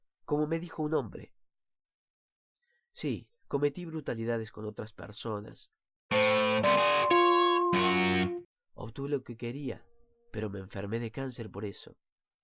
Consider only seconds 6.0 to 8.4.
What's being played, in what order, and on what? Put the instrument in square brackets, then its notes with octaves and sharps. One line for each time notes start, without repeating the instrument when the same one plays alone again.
[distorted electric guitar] A2 [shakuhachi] C5
[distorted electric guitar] C2 B3 [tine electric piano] D5 [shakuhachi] C6
[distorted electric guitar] F#4 G#4
[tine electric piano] F4 [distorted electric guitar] C#5
[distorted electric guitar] F#2 F#4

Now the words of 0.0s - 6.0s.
como me dijo un hombre. Sí, cometí brutalidades con otras personas,